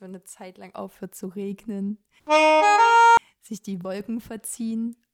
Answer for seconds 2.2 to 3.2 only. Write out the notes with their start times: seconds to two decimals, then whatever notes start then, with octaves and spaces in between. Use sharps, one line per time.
2.30 D#4
2.61 G#4
2.78 A#4